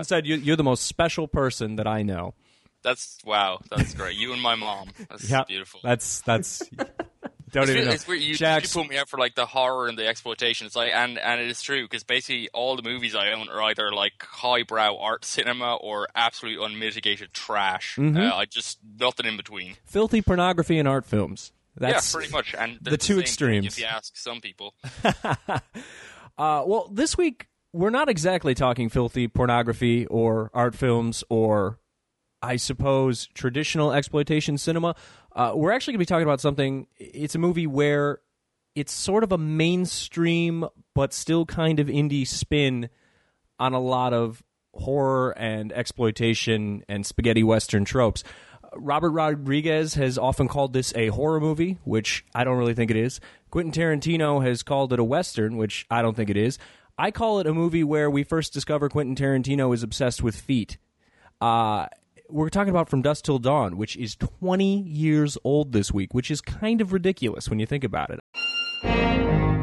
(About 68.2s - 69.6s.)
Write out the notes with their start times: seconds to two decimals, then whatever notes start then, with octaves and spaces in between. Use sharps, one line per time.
68.36 F6
68.84 G#1 F2 A#3
69.25 D#3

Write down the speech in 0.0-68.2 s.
said you, you're the most special person that I know. That's wow. That's great. You and my mom. That's Yeah, beautiful. That's that's. Don't it's, even know. it's weird. You, you put me out for like the horror and the exploitation. It's like, and and it is true because basically all the movies I own are either like highbrow art cinema or absolute unmitigated trash. Mm-hmm. Uh, I just nothing in between. filthy pornography and art films. That's yeah, pretty much. And the they're two extremes. If you ask some people, Uh, well, this week we're not exactly talking filthy pornography or art films or, I suppose, traditional exploitation cinema. Uh, we're actually going to be talking about something. It's a movie where it's sort of a mainstream but still kind of indie spin on a lot of horror and exploitation and spaghetti western tropes. Robert Rodriguez has often called this a horror movie, which I don't really think it is. Quentin Tarantino has called it a western, which I don't think it is. I call it a movie where we first discover Quentin Tarantino is obsessed with feet. Uh, we're talking about From Dusk Till Dawn, which is 20 years old this week, which is kind of ridiculous when you think about it.